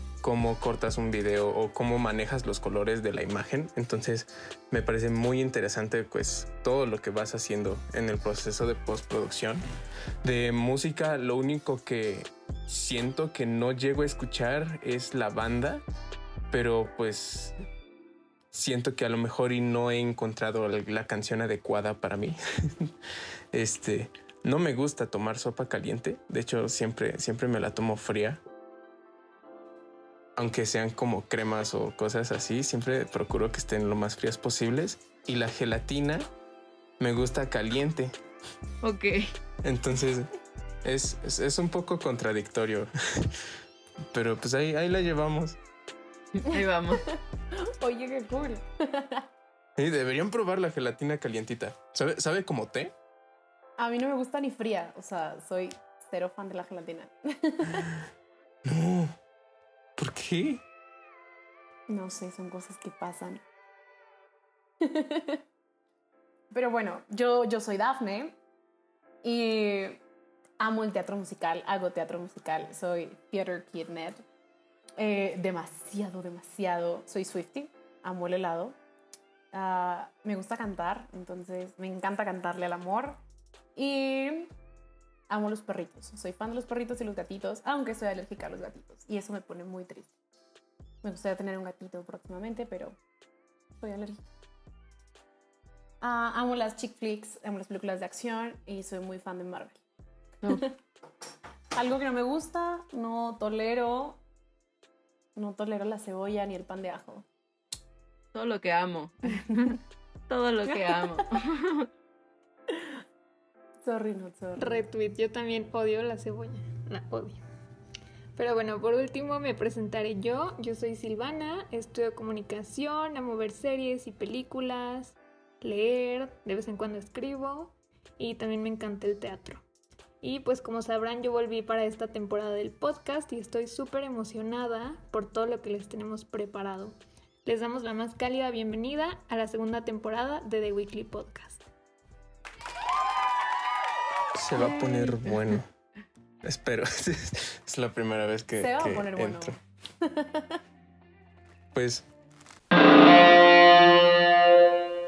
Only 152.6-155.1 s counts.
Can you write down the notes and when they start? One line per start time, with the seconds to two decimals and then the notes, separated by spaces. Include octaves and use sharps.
152.72 D3 F3
153.07 C5 F5